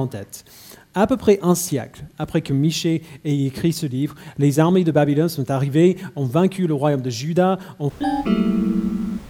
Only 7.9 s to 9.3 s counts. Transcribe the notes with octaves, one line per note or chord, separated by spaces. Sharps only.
C#4 D4 G5 G#5
F#3 G3 A3 A#3 E4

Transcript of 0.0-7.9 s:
en tête. À peu près un siècle après que Michée ait écrit ce livre, les armées de Babylone sont arrivées, ont vaincu le royaume de Juda, ont